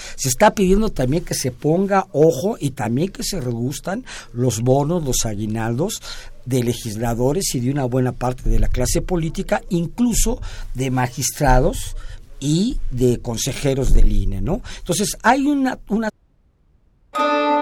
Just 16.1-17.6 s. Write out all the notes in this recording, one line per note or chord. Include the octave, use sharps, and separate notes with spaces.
D4 A4 D#6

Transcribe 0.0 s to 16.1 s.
se está pidiendo también que se ponga ojo y también que se reduzcan los bonos, los aguinaldos de legisladores y de una buena parte de la clase política, incluso de magistrados, y de consejeros del INE, ¿no? Entonces hay una, una